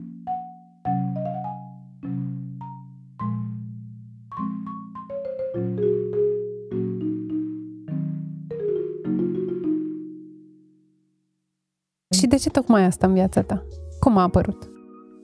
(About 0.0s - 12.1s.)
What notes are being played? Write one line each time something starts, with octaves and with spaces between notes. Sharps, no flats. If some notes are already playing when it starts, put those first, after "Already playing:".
Already playing: F3 A#3 C#4
F#5
C3 F#3 C#4 F#5
D#5
F5
F#5
G#5
C3 F#3 C#4
A#5
A#2 F3 G#3 C6
C#6
F3 G#3 C4 C6
C#6
C6
C#5
C5
C5
A#2 F#3 C#4 F4
G#4
F#4
G#4
A#2 F#3 A#3 C#4 F#4
D#4
D#4
D#3 F#3 C4
A#4
G#4
F#4
F4
C#3 F#3 A#3 D#4
F4
F#4
F4
D#4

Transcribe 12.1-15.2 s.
Și de ce tocmai asta în viața ta? Cum a apărut?